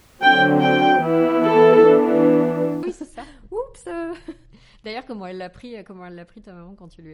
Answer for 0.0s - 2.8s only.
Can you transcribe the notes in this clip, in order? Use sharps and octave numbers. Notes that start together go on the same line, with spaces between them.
D3 F#3 C4 G5
G5
E3 B3 E4
A4
E3 B3 D4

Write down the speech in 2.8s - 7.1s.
oui, c'est ça. oups. euh. D'ailleurs, comment elle l'a pris, euh, comment elle l'a pris ta maman quand tu lui